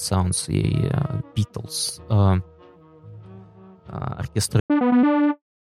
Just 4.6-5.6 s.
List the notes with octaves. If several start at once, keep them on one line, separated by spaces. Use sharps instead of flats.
D4
B3
B3
D4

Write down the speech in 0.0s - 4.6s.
Sounds и э, Beatles. Э, оркестр